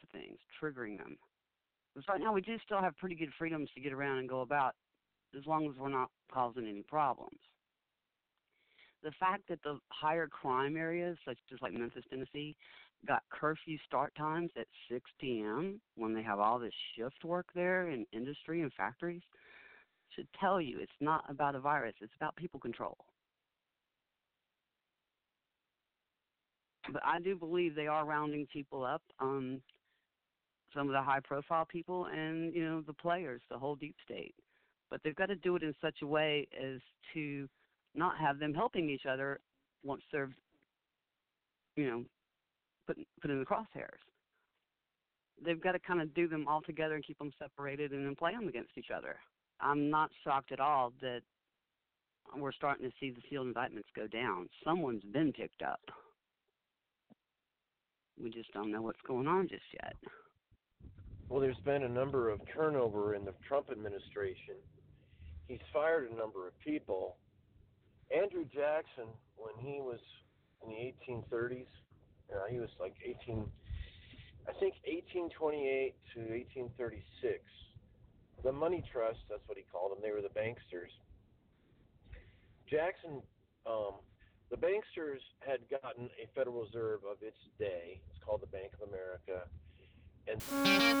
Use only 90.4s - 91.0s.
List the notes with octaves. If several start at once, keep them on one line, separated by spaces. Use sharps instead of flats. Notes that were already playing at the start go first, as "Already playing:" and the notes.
C#4
G3
A#3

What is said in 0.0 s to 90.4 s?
of things, triggering them. Because right now we do still have pretty good freedoms to get around and go about as long as we're not causing any problems. The fact that the higher crime areas, such as like Memphis, Tennessee, got curfew start times at 6 p.m. when they have all this shift work there in industry and factories should tell you it's not about a virus, it's about people control. But I do believe they are rounding people up, um, some of the high profile people and, you know, the players, the whole deep state. But they've got to do it in such a way as to not have them helping each other once they're, you know, put put in the crosshairs. They've got to kind of do them all together and keep them separated and then play them against each other. I'm not shocked at all that we're starting to see the sealed indictments go down. Someone's been picked up. We just don't know what's going on just yet. Well, there's been a number of turnover in the Trump administration. He's fired a number of people. Andrew Jackson, when he was in the 1830s, uh, he was like 18, I think 1828 to 1836. The Money Trust, that's what he called them. They were the banksters. Jackson, um, the banksters had gotten a Federal Reserve of its day. It's called the Bank of America, and